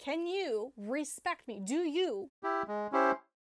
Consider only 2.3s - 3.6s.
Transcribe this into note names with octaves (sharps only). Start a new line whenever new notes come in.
E4 G4
G#3
C#4 E4 G4 C5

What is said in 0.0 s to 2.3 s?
Can you respect me? Do you?